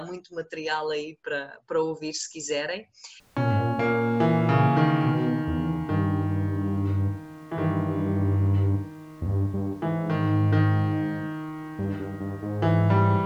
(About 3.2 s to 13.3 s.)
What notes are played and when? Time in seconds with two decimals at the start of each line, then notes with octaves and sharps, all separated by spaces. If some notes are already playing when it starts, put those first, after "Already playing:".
3.37 B2 C#4
3.43 A#2
3.51 G#2
3.59 A#2
3.78 A#2 A#3
4.20 E3
4.49 C#3
4.77 D#3
5.04 B2
5.47 E2
5.89 G2 D#3
7.51 E3
7.57 G2 D#3
9.21 E2
9.26 G2
9.53 G2
9.82 G#2 E3
10.10 D#3
10.52 D#3
11.79 G2
12.00 G2
12.20 G2
12.42 G#2
12.62 E3
12.90 G3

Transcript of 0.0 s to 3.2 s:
muito material aí para, para ouvir se quiserem.